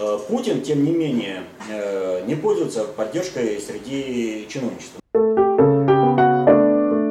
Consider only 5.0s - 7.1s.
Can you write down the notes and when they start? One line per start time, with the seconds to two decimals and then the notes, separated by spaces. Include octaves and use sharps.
5.15 A3 A4
5.37 G4
5.58 C#3 A4
5.88 G4 G5
6.03 B3
6.17 F#4 F#5
6.47 A3 D4 D5
6.91 A3